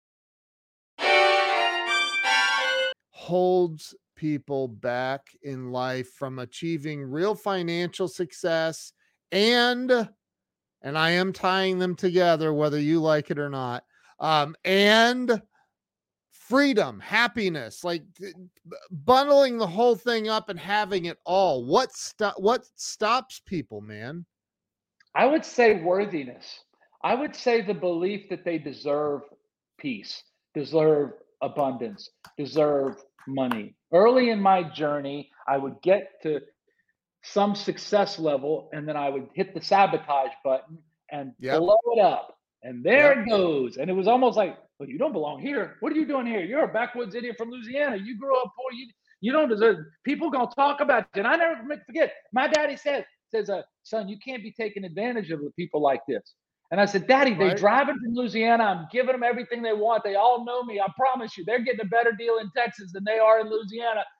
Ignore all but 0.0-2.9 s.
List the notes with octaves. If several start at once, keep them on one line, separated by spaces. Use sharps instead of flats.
F#4 G4 A4 D5 F#5 C#6
F4 A#5
D6 G6
G5 A5 B5 C#6 F6 G#6
C5 F#6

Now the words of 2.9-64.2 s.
holds people back in life from achieving real financial success and and I am tying them together, whether you like it or not. Um, and freedom, happiness, like th- bundling the whole thing up and having it all. What sto- what stops people, man? I would say worthiness. I would say the belief that they deserve peace, deserve abundance, deserve money. Early in my journey, I would get to some success level and then I would hit the sabotage button and Yep. blow it up. And there it goes. And it was almost like, well, you don't belong here. What are you doing here? You're a backwoods idiot from Louisiana. You grew up poor. You you don't deserve. People gonna talk about you. And I never forget-. My daddy said says, uh, son, you can't be taking advantage of the people like this. And I said, Daddy, they're Right. driving from Louisiana. I'm giving them everything they want. They all know me. I promise you, they're getting a better deal in Texas than they are in Louisiana.